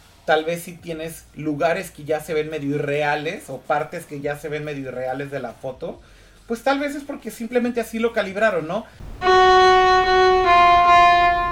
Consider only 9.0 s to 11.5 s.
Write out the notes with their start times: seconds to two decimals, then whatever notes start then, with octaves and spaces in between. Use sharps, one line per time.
9.23 F#4
10.05 F#4
10.46 F4
10.86 F4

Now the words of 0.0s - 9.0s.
tal vez si tienes lugares que ya se ven medio irreales o partes que ya se ven medio irreales de la foto, pues tal vez es porque simplemente así lo calibraron, ¿no?